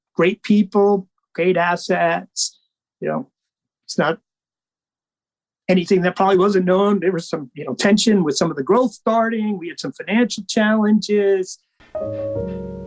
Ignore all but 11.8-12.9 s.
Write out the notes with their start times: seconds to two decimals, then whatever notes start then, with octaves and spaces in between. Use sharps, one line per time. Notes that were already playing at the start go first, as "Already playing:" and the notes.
11.95 D#5
12.01 G#2 G#3 C#5
12.19 C#5
12.35 C#2 C#3 F#3 A#4